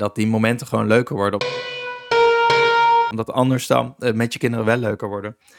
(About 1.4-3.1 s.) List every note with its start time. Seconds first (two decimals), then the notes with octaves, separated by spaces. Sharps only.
1.41 B4
2.11 A#4
2.50 A#4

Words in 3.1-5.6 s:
Omdat anders dan eh, met je kinderen wel leuker worden.